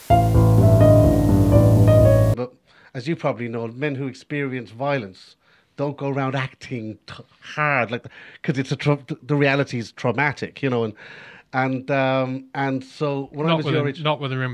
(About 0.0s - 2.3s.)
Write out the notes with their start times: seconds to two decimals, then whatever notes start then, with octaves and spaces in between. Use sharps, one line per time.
0.10 A1 F5
0.35 A1
0.58 G2
0.63 E5
0.81 D3 D#5
1.04 A1
1.29 G2
1.52 A1 D5
1.76 G2
1.88 D#5
1.99 A1
2.05 C#5